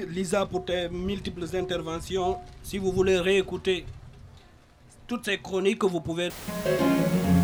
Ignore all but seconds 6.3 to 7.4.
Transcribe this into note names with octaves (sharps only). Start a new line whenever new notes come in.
G#3
D#3 F#4 C5 C#5 E5
G#3 C#4 D4 F4 C5
E3 B4 C#5
D2 F#3 A#4
F2 A#2 C#3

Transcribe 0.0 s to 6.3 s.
Lisa pour tes multiples interventions. Si vous voulez réécouter toutes ces chroniques, vous pouvez